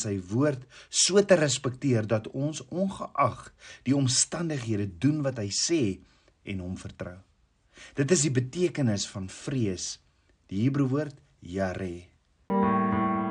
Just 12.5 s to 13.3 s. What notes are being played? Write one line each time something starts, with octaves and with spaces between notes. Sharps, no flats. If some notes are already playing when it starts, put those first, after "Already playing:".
Already playing: G3 A#3
A2
A2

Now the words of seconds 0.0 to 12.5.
sy woord so te respekteer dat ons ongeag die omstandighede doen wat hy sê en hom vertrou. Dit is die betekenis van vrees. Die Hebreë woord yare.